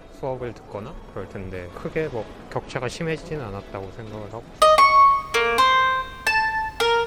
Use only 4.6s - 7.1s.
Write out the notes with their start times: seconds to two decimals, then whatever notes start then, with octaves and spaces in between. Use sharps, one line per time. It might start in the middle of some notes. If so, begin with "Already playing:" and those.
4.62 D#5
4.78 C#6
5.34 A#3
5.58 C5
6.27 A5
6.80 A#4